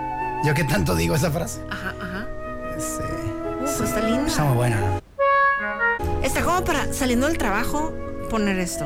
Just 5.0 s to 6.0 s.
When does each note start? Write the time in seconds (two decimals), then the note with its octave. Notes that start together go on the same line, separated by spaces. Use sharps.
5.20 C#5
5.60 G#3
5.79 A#4